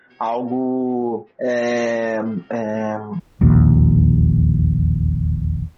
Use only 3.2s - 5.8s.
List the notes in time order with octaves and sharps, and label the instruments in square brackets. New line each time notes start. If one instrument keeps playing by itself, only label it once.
[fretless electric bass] E1 A#1 D#2